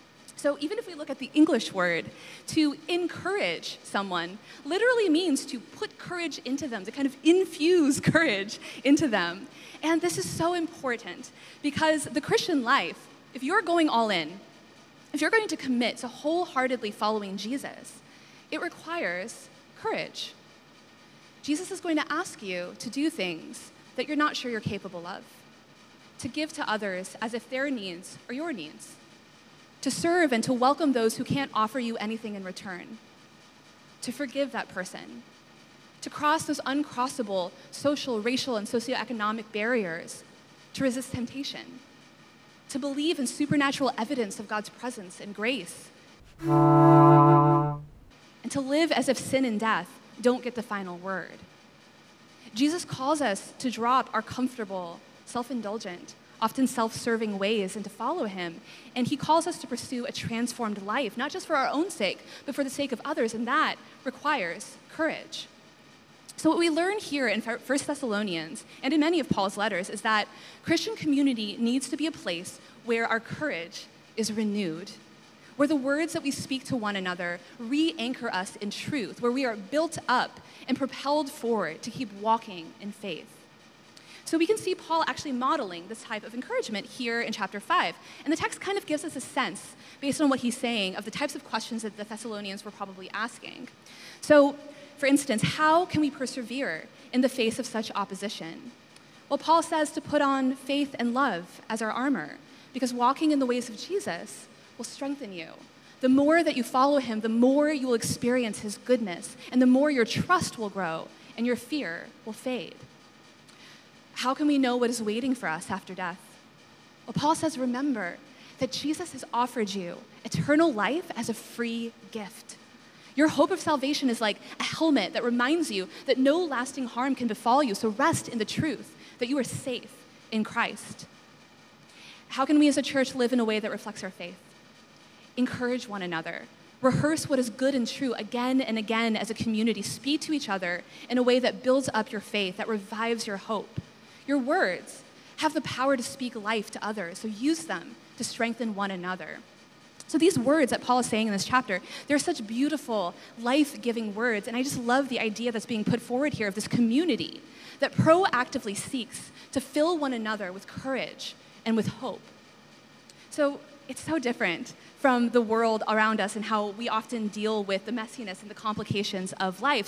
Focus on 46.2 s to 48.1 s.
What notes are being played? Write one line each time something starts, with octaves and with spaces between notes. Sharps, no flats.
D3 E4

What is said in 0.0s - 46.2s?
So, even if we look at the English word, to encourage someone literally means to put courage into them, to kind of infuse courage into them. And this is so important because the Christian life, if you're going all in, if you're going to commit to wholeheartedly following Jesus, it requires courage. Jesus is going to ask you to do things that you're not sure you're capable of, to give to others as if their needs are your needs, to serve and to welcome those who can't offer you anything in return, to forgive that person, to cross those uncrossable social, racial, and socioeconomic barriers, to resist temptation, to believe in supernatural evidence of God's presence and grace,